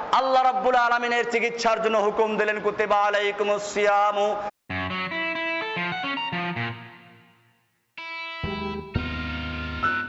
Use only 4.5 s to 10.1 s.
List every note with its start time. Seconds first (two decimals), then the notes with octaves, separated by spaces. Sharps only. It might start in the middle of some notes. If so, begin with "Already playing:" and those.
4.70 F#2
4.90 F#3
5.11 E4
5.35 E4
5.62 A4
5.76 F3
5.92 F#5
6.03 C#4
6.17 A#5
6.33 F3
6.56 A#2
7.98 E4
8.43 D#2 F#3 G#3 G4
8.95 D#2 G#2 B3 C4 D#4 F4 F6
9.83 E6 F#6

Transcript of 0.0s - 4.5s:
আল্লাহ রাব্বুল আলামিনের চিকিৎসার জন্য হুকুম দিলেন, কুতিবা আলাইকুমুস সিয়ামু